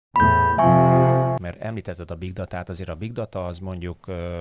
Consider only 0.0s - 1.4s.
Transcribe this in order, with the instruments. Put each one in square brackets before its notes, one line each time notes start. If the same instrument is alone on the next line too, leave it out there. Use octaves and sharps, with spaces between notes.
[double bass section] E2 A2 [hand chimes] B5 G6
[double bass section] F2 C3 F3 [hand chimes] E5 G#5 C#6